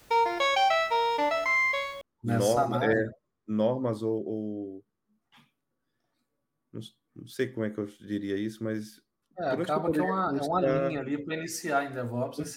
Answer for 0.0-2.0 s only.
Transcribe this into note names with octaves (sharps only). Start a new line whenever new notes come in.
A#4
F4
C#5
G5
E5
A#4
D4
E5
C6
C#5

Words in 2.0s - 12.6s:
né? norma, é, normas ou, ou não, não, sei como é que eu diria isso, mas é, acaba que é uma, é uma linha ali para iniciar em DevOps.